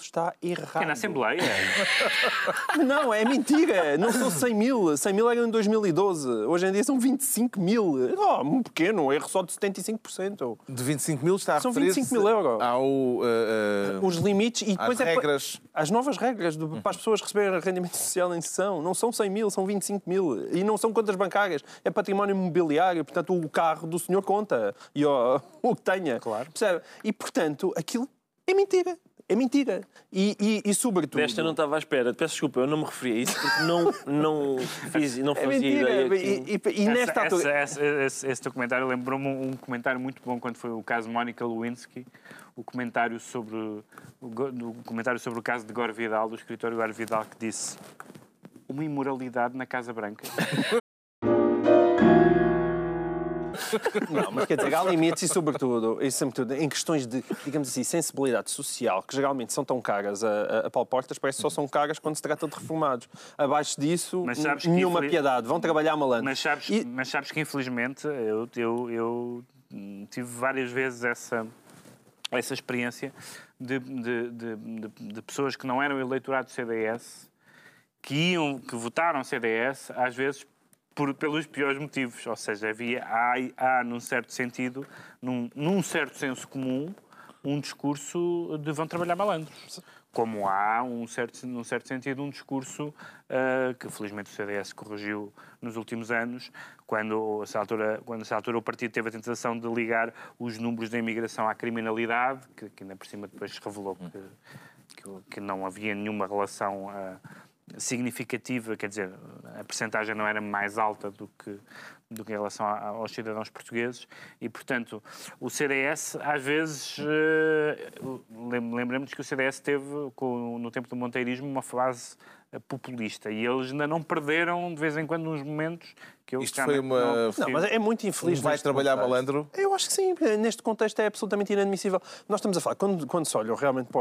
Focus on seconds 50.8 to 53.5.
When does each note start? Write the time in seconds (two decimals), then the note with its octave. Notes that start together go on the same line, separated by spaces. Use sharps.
51.22 A#2 G#3 B3 D4
51.64 D#4 F4 B4 D5 D#5
51.98 B1 E3 F3 F4 F#4 G#6